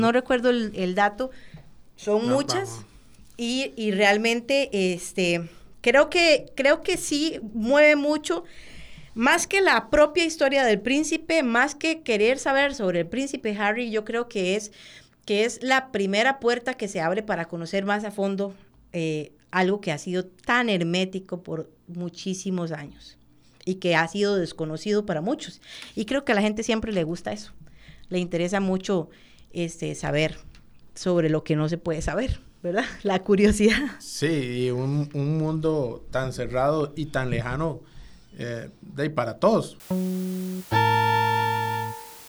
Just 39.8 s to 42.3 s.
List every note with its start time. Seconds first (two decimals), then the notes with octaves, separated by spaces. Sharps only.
39.91 F#3
40.72 A2 A#4 A5